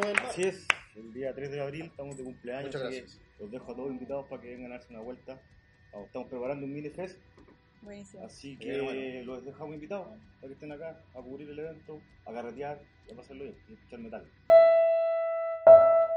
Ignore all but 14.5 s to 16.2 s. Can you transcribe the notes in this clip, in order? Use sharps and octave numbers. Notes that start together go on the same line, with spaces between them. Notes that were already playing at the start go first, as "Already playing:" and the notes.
Already playing: E5
E5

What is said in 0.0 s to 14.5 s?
del bar. Así es, el día 3 de abril estamos de cumpleaños, Muchas así gracias. que los dejo a todos invitados para que vengan a darse una vuelta. Estamos preparando un mini fest, Buenísimo. así que bueno. los dejamos invitados para que estén acá a cubrir el evento, a carretear y a pasarlo bien y a escuchar metal,